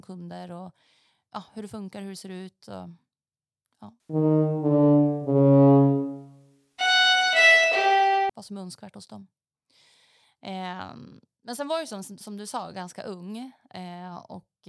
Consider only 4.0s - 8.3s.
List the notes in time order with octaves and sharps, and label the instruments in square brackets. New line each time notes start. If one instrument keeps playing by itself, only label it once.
[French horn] D#3
D3
C#3
[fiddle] F#5
E5
G4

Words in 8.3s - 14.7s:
vad som är önskvärt hos dem. Eh, men sen var jag som, som du sa ganska ung eh, och